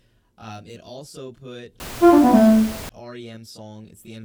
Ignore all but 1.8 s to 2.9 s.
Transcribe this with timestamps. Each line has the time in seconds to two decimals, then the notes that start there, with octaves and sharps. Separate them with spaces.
2.02 F4
2.12 D4
2.22 B3
2.32 A3